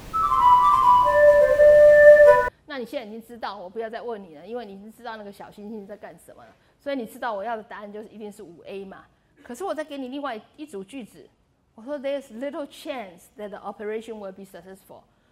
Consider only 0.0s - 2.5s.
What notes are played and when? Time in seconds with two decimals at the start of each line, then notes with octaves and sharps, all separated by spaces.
0.14 E6
0.22 D6
0.30 C6
0.39 B5
0.61 D6
0.72 C6
0.82 B5
1.05 D5
1.26 D5
1.40 C5
1.48 D5
2.26 B4